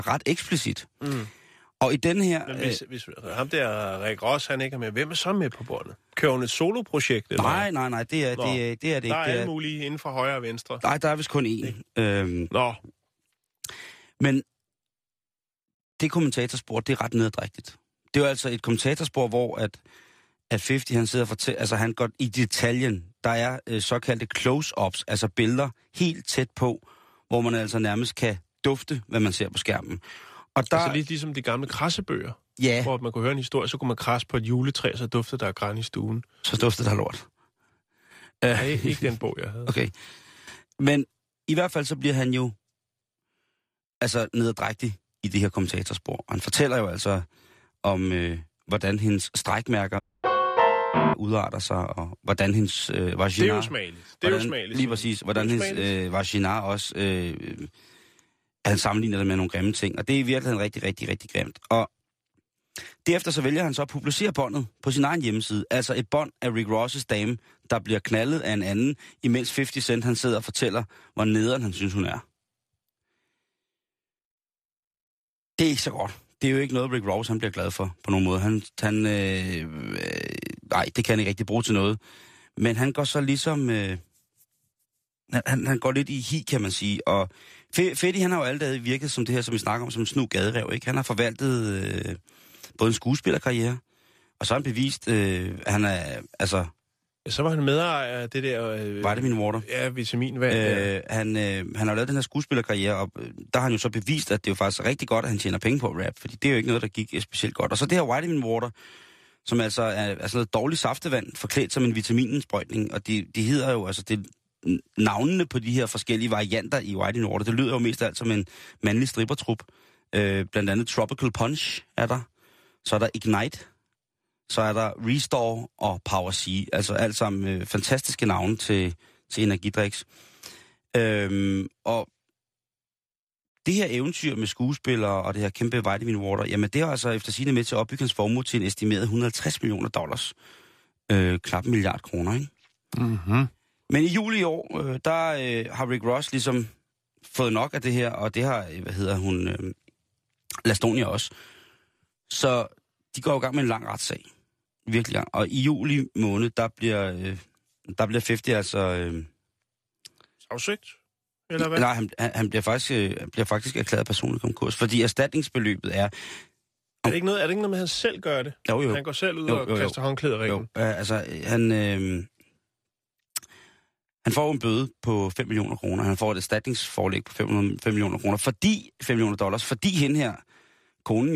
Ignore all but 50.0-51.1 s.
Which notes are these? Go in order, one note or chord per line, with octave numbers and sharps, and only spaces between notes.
F#4 C5 F#5 C#6
A#4 C5 E5 A5 A#5 C6
A1 D#2 A2